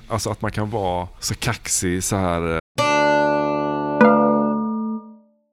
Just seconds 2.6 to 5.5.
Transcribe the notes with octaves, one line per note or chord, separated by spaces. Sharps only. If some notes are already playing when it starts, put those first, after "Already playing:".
D2 D4
A3 B4 F5